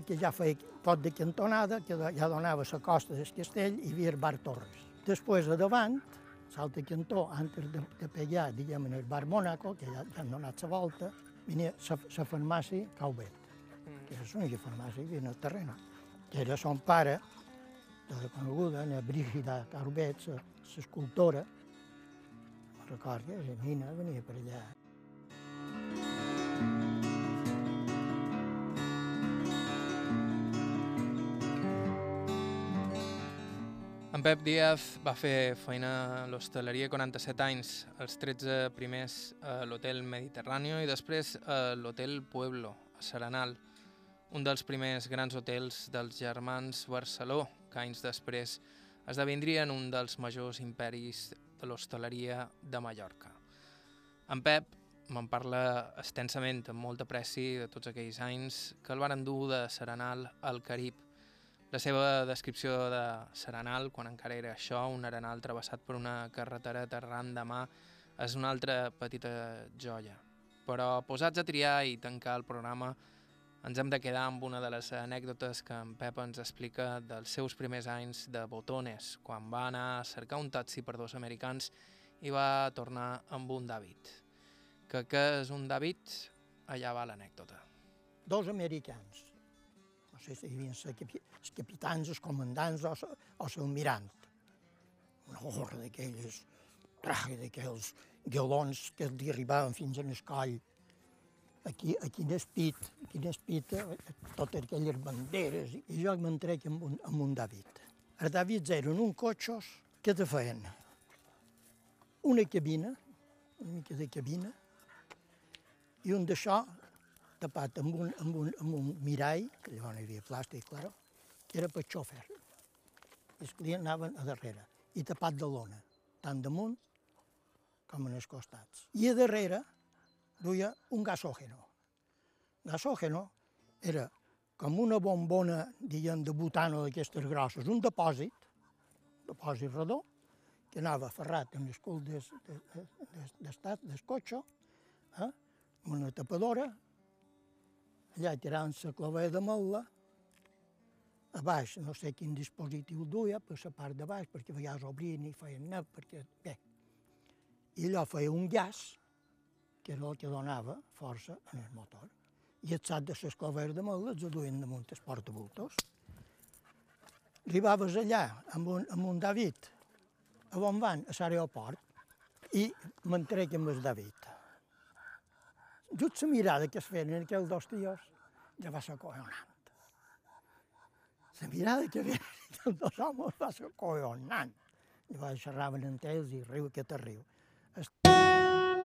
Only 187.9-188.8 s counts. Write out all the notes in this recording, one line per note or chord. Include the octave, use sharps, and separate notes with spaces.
F#4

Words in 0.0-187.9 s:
que ja feia pot de cantonada, que ja donava la costa del castell, i hi havia el bar Torres. Després, a davant, l'altre cantó, antes de, de pegar, diguem, en el bar Mónaco, que ja, ja han donat la volta, venia la farmàcia Caubet, que és l'única farmàcia que hi el terreny, que era son pare, de la coneguda, la Brígida Caubet, l'escultora, record que la nina venia per allà. En Pep Díaz va fer feina a l'hostaleria 47 anys, els 13 primers a l'Hotel Mediterráneo i després a l'Hotel Pueblo, a Serenal, un dels primers grans hotels dels germans Barceló, que anys després esdevindrien un dels majors imperis de l'hostaleria de Mallorca. En Pep me'n parla extensament, amb molta pressi de tots aquells anys que el van endur de Serenal al Carib. La seva descripció de Serenal, quan encara era això, un arenal travessat per una carretera terrant de mà, és una altra petita joia. Però posats a triar i tancar el programa, ens hem de quedar amb una de les anècdotes que en Pep ens explica dels seus primers anys de botones, quan va anar a cercar un taxi per dos americans i va tornar amb un David. Que què és un David? Allà va l'anècdota. Dos americans. No sé si hi havia els capitans, els comandants o, o l'almirant. Una gorra d'aquelles, d'aquells galons que li arribaven fins al coll aquí, aquí espit, aquí espit, eh, totes aquelles banderes, i jo m'entrec amb, un, amb un David. Els Davids eren un cotxos que te feien una cabina, una mica de cabina, i un d'això tapat amb un, amb, un, amb un mirall, que llavors hi havia plàstic, claro, que era per xofer. I els clients anaven a darrere, i tapat de lona, tant damunt com en els costats. I a darrere duia un gasògeno. Gasògeno era com una bombona, diguem, de butano d'aquestes grosses, un depòsit, un depòsit redó, que anava ferrat en el cul del de, de, de, del cotxe, eh? amb una tapadora, allà tiraven la clavella de mel·la, a baix no sé quin dispositiu duia, per la part de baix, perquè a vegades obrien i feien net, perquè, bé, i allò feia un gas, que era el que donava força en el motor. I el sac de les coves de mel els duien damunt els portabultos. Arribaves allà amb un, amb un David, a on van? A l'aeroport, i m'entrec amb el David. Just la mirada que es feien en aquells dos tios ja va ser cojonant. La mirada que feien aquells dos homes va ser cojonant. Llavors xerraven entre ells i riu que te riu el